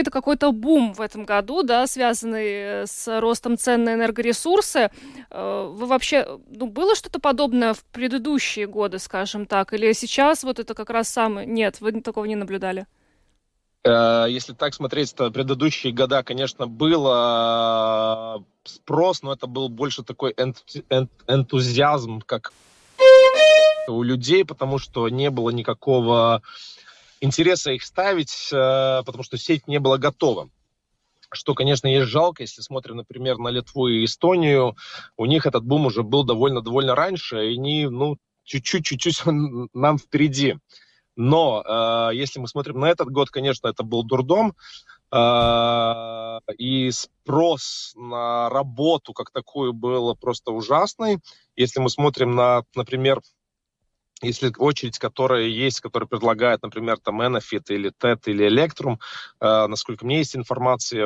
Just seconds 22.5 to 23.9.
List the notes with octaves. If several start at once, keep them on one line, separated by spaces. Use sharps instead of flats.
C5
D#5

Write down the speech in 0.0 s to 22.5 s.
это какой-то бум в этом году, да, связанный с ростом цен на энергоресурсы. Вы вообще, ну, было что-то подобное в предыдущие годы, скажем так, или сейчас вот это как раз самое? Нет, вы такого не наблюдали? Э, если так смотреть, то предыдущие года, конечно, было э, спрос, но это был больше такой энтузиазм, как